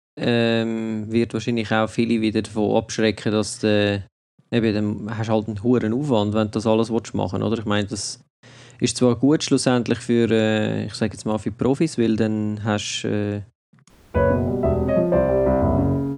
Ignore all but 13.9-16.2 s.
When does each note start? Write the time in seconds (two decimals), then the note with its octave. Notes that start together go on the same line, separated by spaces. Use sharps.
14.14 F#1 B4 C#5
14.30 B2
14.47 G3
14.63 E1 D5 E5
14.80 C3
14.87 C#5 D#5
14.96 F3
15.12 C2 C5 D5
15.28 G3
15.46 C2
15.62 F#1
15.78 C#3